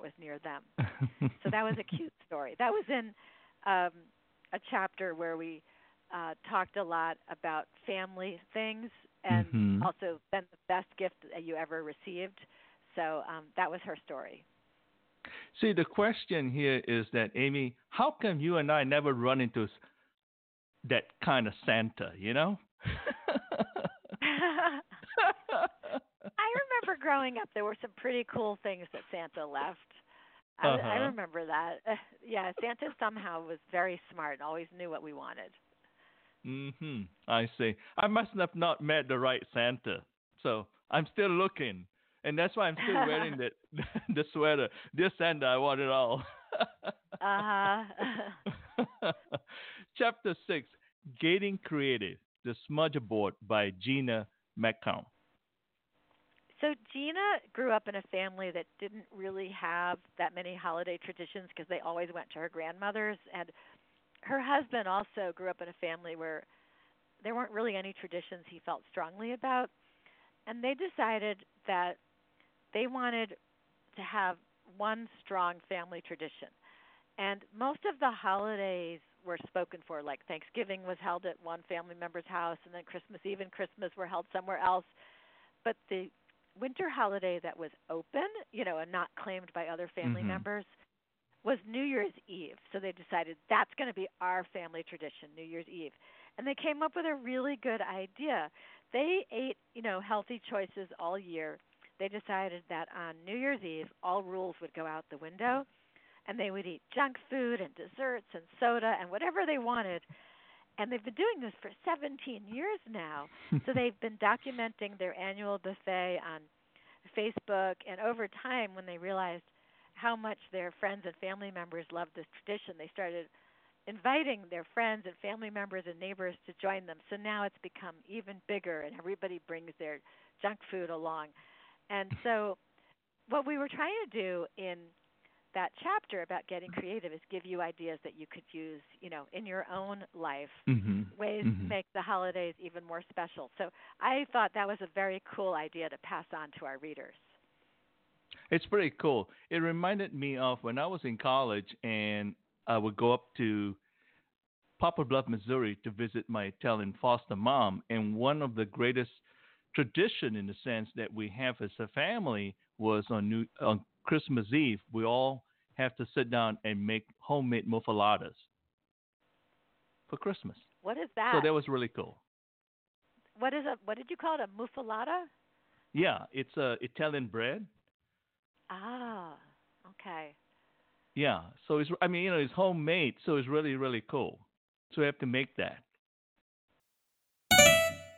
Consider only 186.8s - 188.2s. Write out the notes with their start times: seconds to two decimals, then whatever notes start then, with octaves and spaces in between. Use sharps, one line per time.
187.51 F#5
187.58 D5
187.66 E5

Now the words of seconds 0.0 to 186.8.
was near them. so that was a cute story. That was in um, a chapter where we uh, talked a lot about family things and mm-hmm. also then the best gift that you ever received. So um, that was her story. See, the question here is that, Amy, how come you and I never run into that kind of Santa, you know? I remember growing up, there were some pretty cool things that Santa left. I, uh-huh. I remember that. Uh, yeah, Santa somehow was very smart and always knew what we wanted. Mhm. I see. I must have not met the right Santa, so I'm still looking, and that's why I'm still wearing the the sweater. Dear Santa, I want it all. uh huh. Chapter six: Getting Creative. The Smudge Board by Gina McCown. So Gina grew up in a family that didn't really have that many holiday traditions because they always went to her grandmother's and her husband also grew up in a family where there weren't really any traditions he felt strongly about and they decided that they wanted to have one strong family tradition. And most of the holidays were spoken for like Thanksgiving was held at one family member's house and then Christmas Eve and Christmas were held somewhere else. But the winter holiday that was open, you know, and not claimed by other family mm-hmm. members was New Year's Eve. So they decided that's going to be our family tradition, New Year's Eve. And they came up with a really good idea. They ate, you know, healthy choices all year. They decided that on New Year's Eve, all rules would go out the window and they would eat junk food and desserts and soda and whatever they wanted and they've been doing this for 17 years now. so they've been documenting their annual buffet on Facebook, and over time, when they realized how much their friends and family members loved this tradition, they started inviting their friends and family members and neighbors to join them. So now it's become even bigger, and everybody brings their junk food along. And so, what we were trying to do in that chapter about getting creative is give you ideas that you could use, you know, in your own life, mm-hmm. ways mm-hmm. to make the holidays even more special. So I thought that was a very cool idea to pass on to our readers. It's pretty cool. It reminded me of when I was in college and I would go up to Poplar Bluff, Missouri to visit my Italian foster mom. And one of the greatest tradition in the sense that we have as a family was on New on Christmas Eve, we all have to sit down and make homemade muffaladas for Christmas. What is that? So that was really cool. What is a what did you call it? A muffalata? Yeah, it's a Italian bread. Ah, okay. Yeah, so it's I mean you know it's homemade, so it's really really cool. So we have to make that.